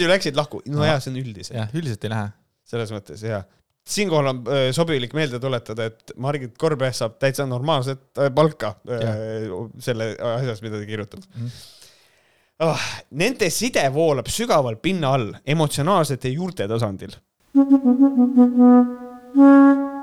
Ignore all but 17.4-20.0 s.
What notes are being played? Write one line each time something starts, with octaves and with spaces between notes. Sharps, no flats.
C#4
C#4
B3
C#4
B3
B3
B3
C#4